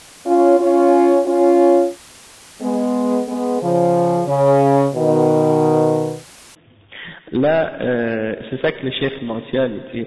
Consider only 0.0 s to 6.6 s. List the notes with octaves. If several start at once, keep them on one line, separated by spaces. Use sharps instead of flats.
C#4 F4
C#4 F4
C#4 F4
G#3 B3
G#3 B3
C#3 F3
C#3
B2 D#3